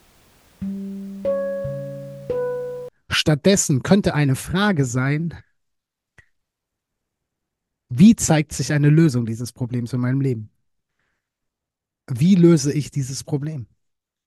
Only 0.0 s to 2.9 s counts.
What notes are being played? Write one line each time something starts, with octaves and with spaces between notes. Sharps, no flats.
G3
C#5
C#3
B4